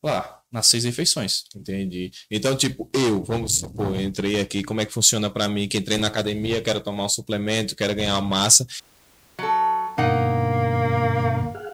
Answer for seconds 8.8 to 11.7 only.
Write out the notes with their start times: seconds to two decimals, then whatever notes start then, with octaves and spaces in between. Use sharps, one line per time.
9.39 F#3 A4
9.98 G2 B2 D3 A#3 D#4 F#5
11.54 G#4 F5 F#5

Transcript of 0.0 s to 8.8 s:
lá, nas seis refeições. Entendi. Então, tipo, eu, vamos supor, eu entrei aqui, como é que funciona pra mim? Que entrei na academia, quero tomar um suplemento, quero ganhar massa.